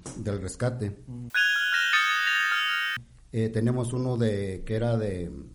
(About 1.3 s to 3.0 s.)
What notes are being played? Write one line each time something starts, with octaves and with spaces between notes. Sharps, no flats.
F#6 G#6 D#7 F7 G7
F6
F6 G6 A#6 E7 G7
D#6 G6 A6 C#7 D#7
A#6 F7
F6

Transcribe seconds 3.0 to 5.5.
Eh, teníamos uno de que era de,